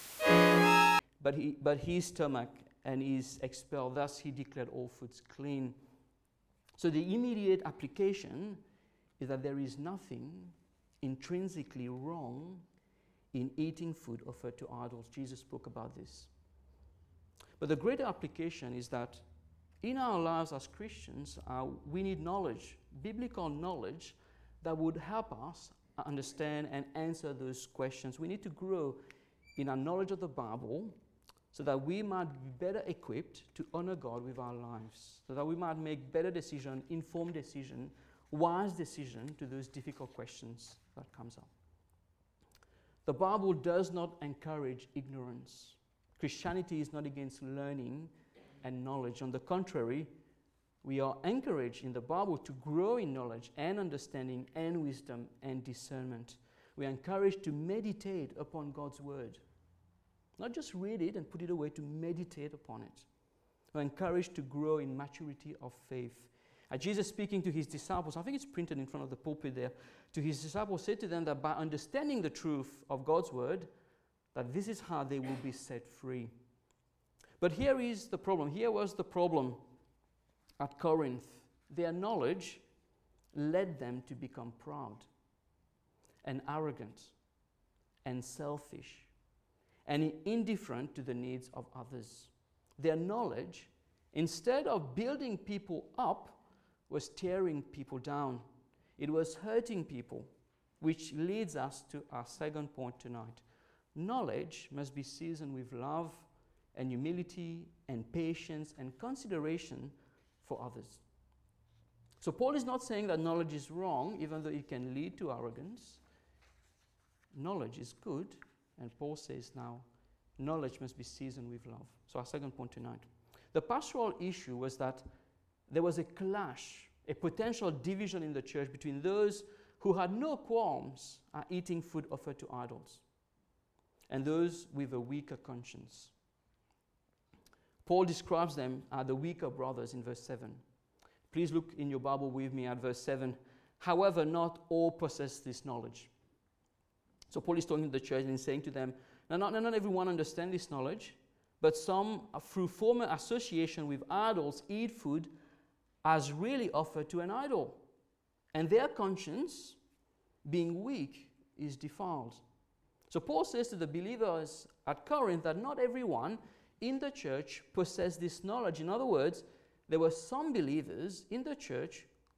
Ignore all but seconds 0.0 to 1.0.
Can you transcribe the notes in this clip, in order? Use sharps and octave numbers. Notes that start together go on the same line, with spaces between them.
F3 D4 G#4 B4 C#5 D#5
G#5 A#5 E6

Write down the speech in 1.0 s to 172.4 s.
but, he, but his stomach and is expelled? Thus he declared all foods clean. So the immediate application is that there is nothing intrinsically wrong in eating food offered to idols. Jesus spoke about this. But the greater application is that in our lives as Christians, uh, we need knowledge, biblical knowledge, that would help us Uh, understand and answer those questions. We need to grow in our knowledge of the Bible so that we might be better equipped to honor God with our lives, so that we might make better decision, informed decision, wise decision to those difficult questions that comes up. The Bible does not encourage ignorance. Christianity is not against learning and knowledge. On the contrary, we are encouraged in the Bible to grow in knowledge and understanding and wisdom and discernment. We are encouraged to meditate upon God's word. Not just read it and put it away, to meditate upon it. We're encouraged to grow in maturity of faith uh, Jesus speaking to his disciples, I think it's printed in front of the pulpit there, to his disciples said to them that by understanding the truth of God's word, that this is how they will be set free. But here is the problem. Here was the problem at Corinth. Their knowledge led them to become proud and arrogant and selfish and indifferent to the needs of others. Their knowledge, instead of building people up, was tearing people down, it was hurting people, which leads us to our second point tonight. Knowledge must be seasoned with love and humility and patience and consideration for others. So, Paul is not saying that knowledge is wrong, even though it can lead to arrogance. Knowledge is good, and Paul says now, knowledge must be seasoned with love. So, our second point tonight. The pastoral issue was that there was a clash, a potential division in the church between those who had no qualms at eating food offered to idols and those with a weaker conscience. Paul describes them as the weaker brothers in verse 7. Please look in your Bible with me at verse 7. However, not all possess this knowledge. So Paul is talking to the church and saying to them, now, not, not everyone understands this knowledge, but some, uh, through former association with idols, eat food as really offered to an idol. And their conscience, being weak, is defiled. So Paul says to the believers at Corinth that not everyone in the church possessed this knowledge. In other words, there were some believers in the church